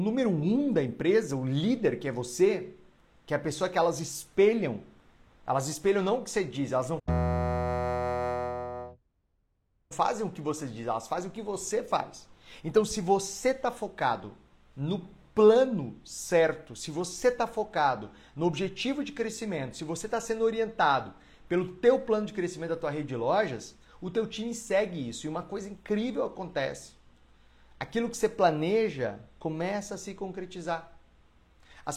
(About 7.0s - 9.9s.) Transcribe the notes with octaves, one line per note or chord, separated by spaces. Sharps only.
E2 B2